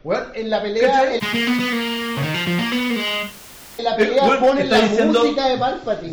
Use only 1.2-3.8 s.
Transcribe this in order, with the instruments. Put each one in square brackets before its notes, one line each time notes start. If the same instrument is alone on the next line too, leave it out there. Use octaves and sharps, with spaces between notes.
[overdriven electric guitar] G#3
A#3
B3
B3
A#3
C#3
D#3
F3
F3
A#3
B3
A#3
G#3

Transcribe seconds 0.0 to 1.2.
weón, en la pelea, ¿Cachai?